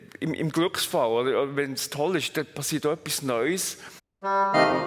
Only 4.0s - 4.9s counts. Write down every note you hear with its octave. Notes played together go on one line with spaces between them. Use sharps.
G3
C3 D#3 A3 D#5 F5 F6
F2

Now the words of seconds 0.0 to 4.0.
im, im Glücksfall, oder, wenn es toll ist, dann passiert etwas Neues